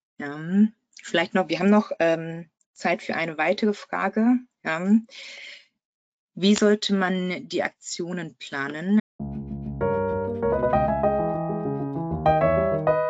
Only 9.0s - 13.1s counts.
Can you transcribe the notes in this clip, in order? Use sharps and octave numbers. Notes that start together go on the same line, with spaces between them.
C#2
C#2
C#2
C#2
G2 A#4 C#5
G2
G2
A#3
C#2 A#4 C#5
B4 D#5
B2
B4 D#5
C#2 D#5 G5
C#2 E5 G#5
G#3 D#5 G5
E3
E3
G#3
C#3
C#3
E3
D#2
D#3 D#5 G5
E2 C#5 E5
G3
D#3
B4 D#5